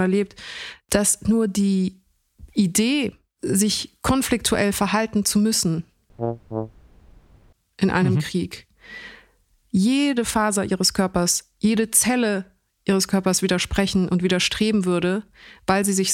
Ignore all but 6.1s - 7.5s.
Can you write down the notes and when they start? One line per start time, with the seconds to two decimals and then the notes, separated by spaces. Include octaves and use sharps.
6.20 A#2
6.51 A2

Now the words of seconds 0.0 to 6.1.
erlebt, dass nur die Idee, sich konfliktuell verhalten zu müssen